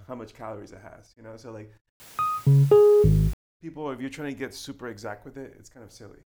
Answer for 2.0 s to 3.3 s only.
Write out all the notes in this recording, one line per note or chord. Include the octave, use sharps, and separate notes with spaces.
D#6
C#3
G#4
G#1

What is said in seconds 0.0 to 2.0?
how much calories it has. You know, so like